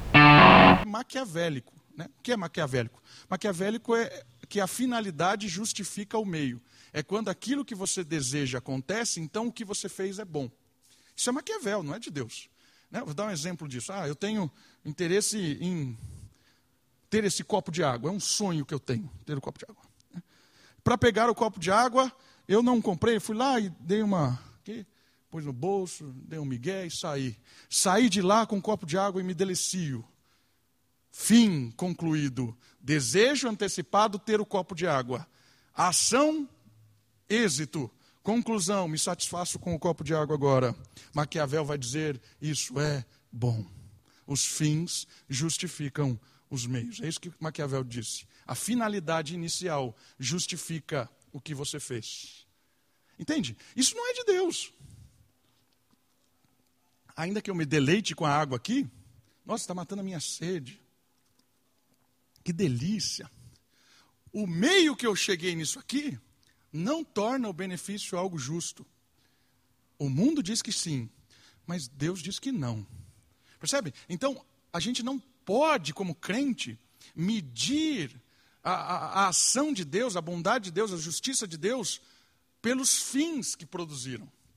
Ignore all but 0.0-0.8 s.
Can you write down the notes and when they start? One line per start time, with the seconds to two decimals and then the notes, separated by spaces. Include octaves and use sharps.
0.15 D3
0.37 C#2 F#2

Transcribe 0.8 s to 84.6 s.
maquiavélico. Né? O que é maquiavélico? Maquiavélico é que a finalidade justifica o meio. É quando aquilo que você deseja acontece, então o que você fez é bom. Isso é Maquiavel, não é de Deus. Né? Vou dar um exemplo disso. Ah, eu tenho interesse em ter esse copo de água. É um sonho que eu tenho, ter o um copo de água. Para pegar o copo de água, eu não comprei, fui lá e dei uma. Aqui, pus no bolso, dei um migué e saí. Saí de lá com um copo de água e me delicio. Fim concluído. Desejo antecipado ter o copo de água. Ação, êxito. Conclusão, me satisfaço com o copo de água agora. Maquiavel vai dizer: isso é bom. Os fins justificam os meios. É isso que Maquiavel disse. A finalidade inicial justifica o que você fez. Entende? Isso não é de Deus. Ainda que eu me deleite com a água aqui, nossa, está matando a minha sede. Que delícia! O meio que eu cheguei nisso aqui não torna o benefício algo justo. O mundo diz que sim, mas Deus diz que não. Percebe? Então, a gente não pode, como crente, medir a, a, a ação de Deus, a bondade de Deus, a justiça de Deus, pelos fins que produziram.